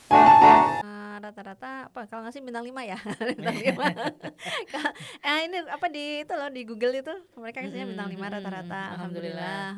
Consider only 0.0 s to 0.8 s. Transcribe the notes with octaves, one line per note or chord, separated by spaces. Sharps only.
A3 D4 F#4 G#5
A5
A3 D4 F#4 A#5